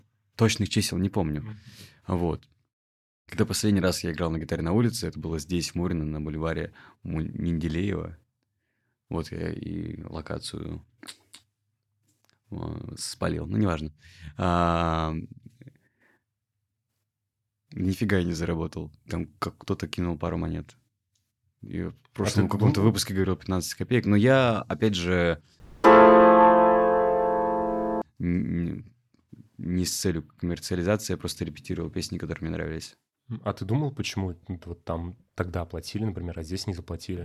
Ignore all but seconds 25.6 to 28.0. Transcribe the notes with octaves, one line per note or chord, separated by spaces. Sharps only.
F3 A3 E4 G#4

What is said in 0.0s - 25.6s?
точных чисел не помню. Вот. Когда последний раз я играл на гитаре на улице, это было здесь, в Мурино, на бульваре Менделеева. Вот я и локацию спалил, ну, неважно. А, Нифига я не заработал. Там как кто-то кинул пару монет. Я в прошлом ты каком-то выпуске говорил 15 копеек. Но я, опять же,